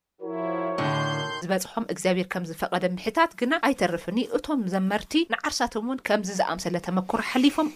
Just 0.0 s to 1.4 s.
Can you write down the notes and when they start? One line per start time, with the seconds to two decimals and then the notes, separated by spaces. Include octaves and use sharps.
0.22 F3 E4 F#4 A#4 C#5
0.78 A2 D3 D#3 C6 G6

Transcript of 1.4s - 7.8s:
ዝበፅሖም እግዚኣብሔር ከም ዝፈቐደ ምሕታት ግና ኣይተርፍኒ እቶም ዘመርቲ ንዓርሳቶም እውን ከምዚ ዝኣምሰለተመክር ሓሊፎም